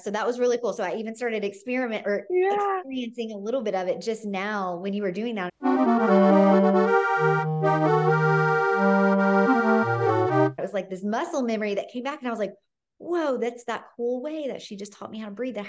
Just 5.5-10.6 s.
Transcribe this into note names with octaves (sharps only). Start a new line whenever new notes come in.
C4 D4 F#4
C4 D#4 G4
A#3 F#4 A4
A3 G4 A#4
G3 F#4 A4
A4
D#4 G4
F#4 A4
F#4 A4
F#4 A4
G4 A#4
D#3
D#3
D#4 G4
F#4 A4
G4 A#4
G3
G4 A#4
C4
A#3
A3
A#2
A#4
A2 F#4 A4
C3 D#4 G4